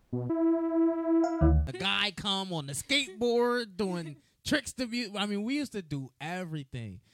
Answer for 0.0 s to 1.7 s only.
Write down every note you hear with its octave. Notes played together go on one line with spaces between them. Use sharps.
B2
E4
F5
D2 D#3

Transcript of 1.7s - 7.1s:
the guy come on the skateboard doing tricks to view. I mean, we used to do everything.